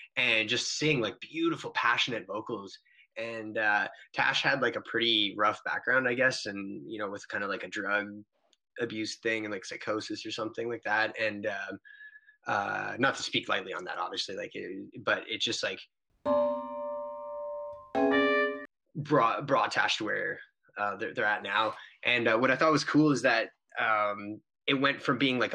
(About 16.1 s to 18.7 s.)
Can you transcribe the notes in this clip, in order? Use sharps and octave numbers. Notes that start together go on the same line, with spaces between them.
B3 C4 D5 A#5 C6
C4 C#4 G#4 B4 E5 G5
C#4 D5 A#6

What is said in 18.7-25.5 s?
brought brought Tash to where uh, they're, they're at now. And uh, what I thought was cool is that um, it went from being like